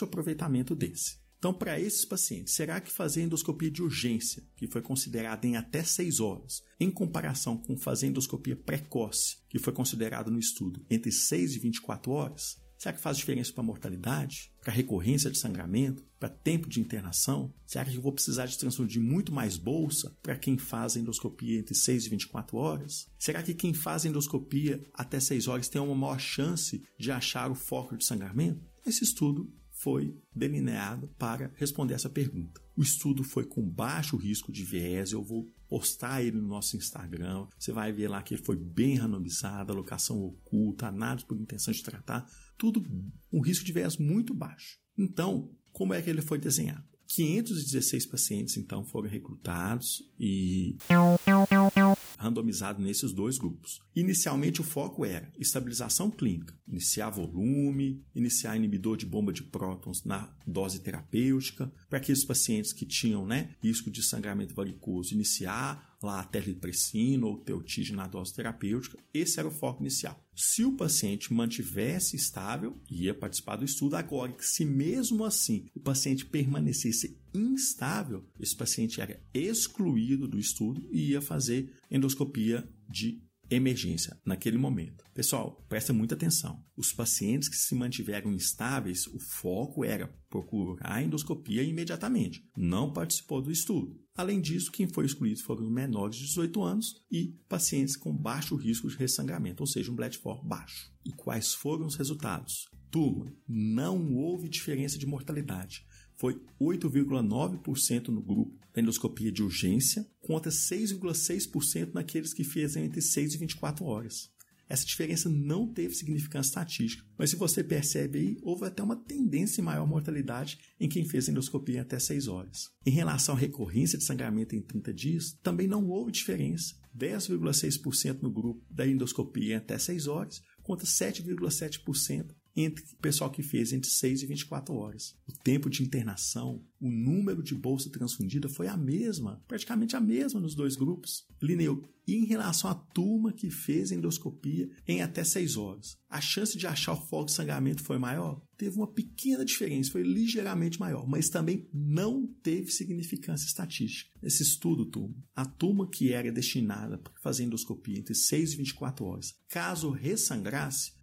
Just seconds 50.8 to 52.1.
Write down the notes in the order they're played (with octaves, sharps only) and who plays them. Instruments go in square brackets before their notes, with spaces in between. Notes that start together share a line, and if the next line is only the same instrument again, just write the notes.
[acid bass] F3
G3
G3
G3